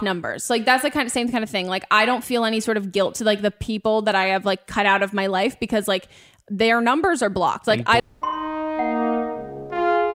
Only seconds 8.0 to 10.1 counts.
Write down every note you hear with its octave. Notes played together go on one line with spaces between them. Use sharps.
D#4 C6
A#3 F#5
C#2
F4 G#4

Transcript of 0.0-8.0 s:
numbers. Like that's the kind of same kind of thing. Like I don't feel any sort of guilt to like the people that I have like cut out of my life because like their numbers are blocked. Like I